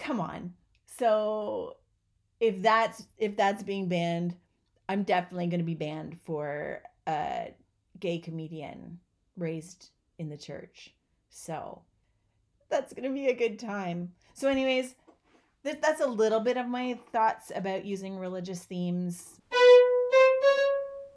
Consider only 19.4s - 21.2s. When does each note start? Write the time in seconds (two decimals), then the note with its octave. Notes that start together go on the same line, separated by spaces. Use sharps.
19.53 B4
20.13 C5
20.42 C#5